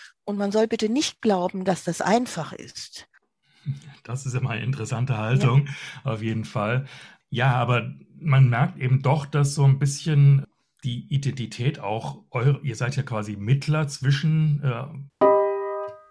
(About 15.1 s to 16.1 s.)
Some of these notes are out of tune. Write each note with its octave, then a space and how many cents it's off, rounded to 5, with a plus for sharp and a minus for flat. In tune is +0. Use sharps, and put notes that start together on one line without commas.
G4 +15 D#5 -5 B5 +0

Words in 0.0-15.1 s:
Und man soll bitte nicht glauben, dass das einfach ist. Das ist immer eine interessante Haltung, ja. auf jeden Fall. Ja, aber man merkt eben doch, dass so ein bisschen die Identität auch, eure, ihr seid ja quasi Mittler zwischen äh,